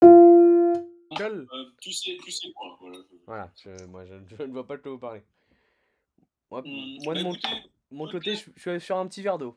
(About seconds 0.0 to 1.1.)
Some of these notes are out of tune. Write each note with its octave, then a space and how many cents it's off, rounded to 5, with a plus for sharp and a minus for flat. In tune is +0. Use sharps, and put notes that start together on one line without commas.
F4 -25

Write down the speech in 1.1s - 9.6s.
alcool. Euh, tu sais, tu sais quoi. Voilà. Voilà, je- moi je, je ne vois pas de quoi vous parler. Moi, Hum, moi, de bah, mon, écoutez, mon ok. côté, je, je suis sur un petit verre d'eau.